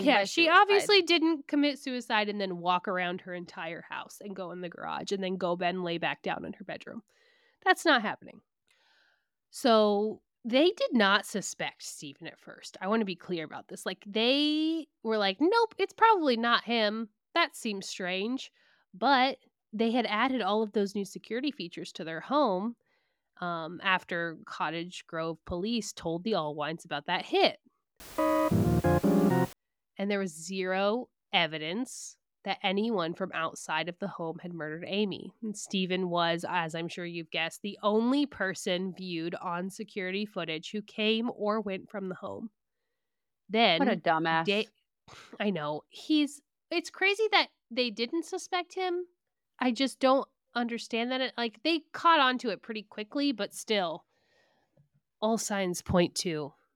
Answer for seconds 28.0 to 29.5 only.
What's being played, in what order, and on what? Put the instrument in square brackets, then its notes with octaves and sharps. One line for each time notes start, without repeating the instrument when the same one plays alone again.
[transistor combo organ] D#4 C#5 D#5 B5
G2 A#2 E3
D#2 A#2 F3
F2 D3 F4 C5 G#5
F3 G3 G#3 C#4 D4
C3 F3 F#4 A#5